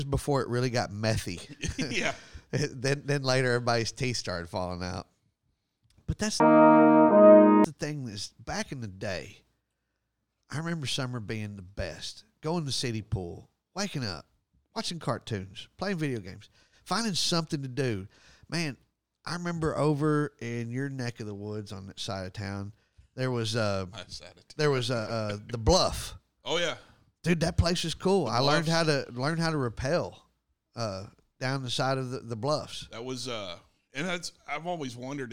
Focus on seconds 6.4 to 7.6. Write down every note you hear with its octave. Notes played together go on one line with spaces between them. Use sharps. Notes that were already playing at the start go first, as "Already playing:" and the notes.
Already playing: D#3 A#3 D#4
A#2 G#3 D#4